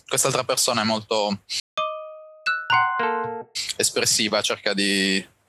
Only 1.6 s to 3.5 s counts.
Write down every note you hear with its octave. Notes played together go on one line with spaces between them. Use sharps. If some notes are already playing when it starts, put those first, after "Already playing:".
D#5 D6
E6 F#6 E7
F#5 G5 A#5 C6 F#6
A#3 A4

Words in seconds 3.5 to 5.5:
espressiva, cerca di,